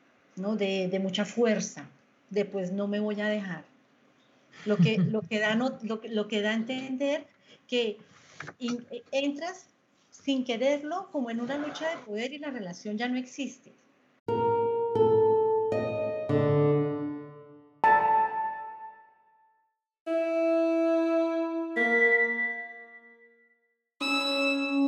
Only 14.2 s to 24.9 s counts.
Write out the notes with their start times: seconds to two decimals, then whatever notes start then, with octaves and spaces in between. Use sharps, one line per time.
14.28 A#4
14.95 A4
15.72 D#5
16.29 D3
17.84 A5
20.07 E4
21.76 A#3 B6
24.01 C#4 E6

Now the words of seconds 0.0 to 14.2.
¿no? De, de mucha fuerza, de pues no me voy a dejar. Lo que, lo que, da, lo, lo que da a entender que entras sin quererlo como en una lucha de poder y la relación ya no existe.